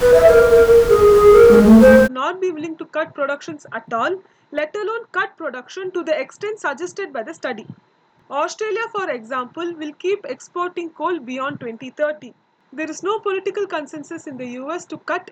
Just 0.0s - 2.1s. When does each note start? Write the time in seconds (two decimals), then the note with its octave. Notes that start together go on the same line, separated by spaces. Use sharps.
0.02 B4
0.14 E5
0.27 A#4
0.51 A#4
0.68 A#4
0.89 G#4
1.12 G#4
1.33 A#4
1.51 G#3
1.65 A3
1.81 C5